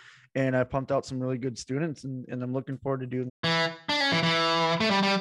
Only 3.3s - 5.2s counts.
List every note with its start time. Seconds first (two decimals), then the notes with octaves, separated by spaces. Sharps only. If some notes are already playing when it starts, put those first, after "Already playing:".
3.44 E3
3.89 D4
4.01 C#4
4.12 E3
4.23 E3
4.80 A3
4.91 G3
5.03 G3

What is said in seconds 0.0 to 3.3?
And I pumped out some really good students and, and I'm looking forward to doing